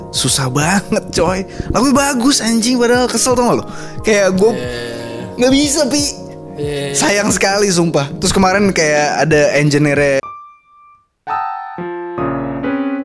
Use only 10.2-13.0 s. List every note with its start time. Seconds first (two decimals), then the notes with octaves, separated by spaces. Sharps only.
10.23 D6
11.27 F#5 G5 A5 A#5 D#6 E6
11.78 F3
12.17 A#1 A#2 C#3 C#5 D#6
12.63 C4 C#4 G#4 B4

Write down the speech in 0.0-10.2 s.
susah banget coy lagu bagus anjing padahal kesel tau gak lo kayak gue nggak bisa pi Iya. Sayang sekali sumpah. Terus kemarin kayak ada engineer